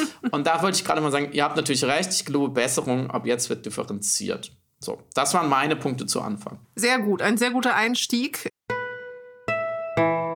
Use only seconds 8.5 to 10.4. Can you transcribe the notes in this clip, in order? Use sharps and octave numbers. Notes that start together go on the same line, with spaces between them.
B4
E5
E3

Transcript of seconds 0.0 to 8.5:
Und da wollte ich gerade mal sagen, ihr habt natürlich recht, ich glaube Besserung, ab jetzt wird differenziert. So, das waren meine Punkte zu Anfang. Sehr gut, ein sehr guter Einstieg.